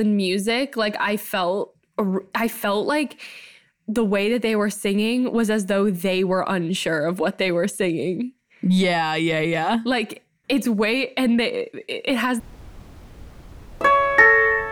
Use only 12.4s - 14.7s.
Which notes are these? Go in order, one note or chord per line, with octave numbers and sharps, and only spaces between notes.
C#5 E5
A4 A#6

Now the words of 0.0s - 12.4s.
and music. Like I felt, I felt like the way that they were singing was as though they were unsure of what they were singing Yeah, yeah, yeah. like it's way and they, it has